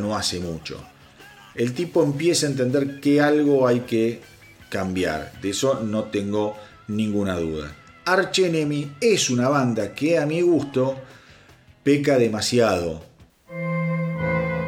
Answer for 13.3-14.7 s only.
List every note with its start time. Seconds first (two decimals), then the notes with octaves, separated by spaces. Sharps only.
13.48 E3 C5
14.15 D#2 A2 C#3 E3 B4 C5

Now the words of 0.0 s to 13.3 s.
no hace mucho. El tipo empieza a entender que algo hay que cambiar. De eso no tengo ninguna duda. Arch Enemy es una banda que a mi gusto peca demasiado